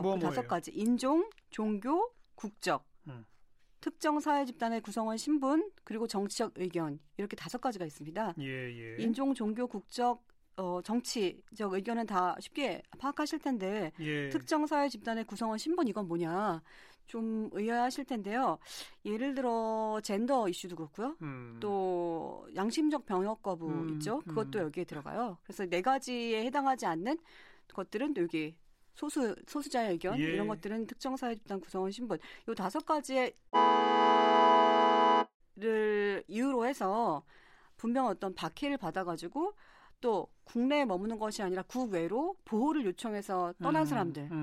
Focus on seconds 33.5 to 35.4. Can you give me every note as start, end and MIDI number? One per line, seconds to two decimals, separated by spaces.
33.54 35.21 57
33.54 35.21 59
33.54 35.21 64
33.54 35.21 68
33.54 35.21 83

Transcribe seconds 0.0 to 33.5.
뭐, 그 다섯 가지 인종, 종교, 국적, 음. 특정 사회 집단의 구성원 신분 그리고 정치적 의견 이렇게 다섯 가지가 있습니다. 예, 예. 인종, 종교, 국적, 어, 정치적 의견은 다 쉽게 파악하실 텐데 예. 특정 사회 집단의 구성원 신분 이건 뭐냐 좀 의아하실 텐데요. 예를 들어 젠더 이슈도 그렇고요. 음. 또 양심적 병역 거부 음, 있죠. 그것도 음. 여기에 들어가요. 그래서 네 가지에 해당하지 않는 것들은 또 여기 소수 소수자의 의견 예. 이런 것들은 특정 사회 집단 구성원 신분 요 다섯 가지